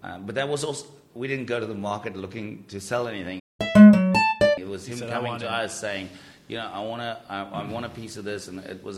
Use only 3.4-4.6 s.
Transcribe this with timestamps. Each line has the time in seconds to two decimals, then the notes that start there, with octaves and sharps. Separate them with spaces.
3.61 E5
3.75 G#3
3.93 F#3
4.15 A5
4.41 D5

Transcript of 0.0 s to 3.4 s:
Uh, but that was also, we didn't go to the market looking to sell anything.